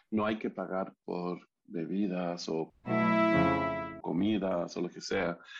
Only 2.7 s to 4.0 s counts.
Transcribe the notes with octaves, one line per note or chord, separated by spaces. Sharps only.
B2 F#3 A3 E4
F2 C#3 F3